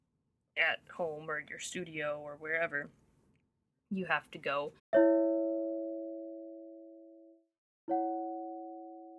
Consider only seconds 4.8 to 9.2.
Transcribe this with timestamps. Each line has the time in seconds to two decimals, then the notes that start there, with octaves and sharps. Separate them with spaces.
4.93 E4 C#5 E5
7.88 E4 C#5 F#5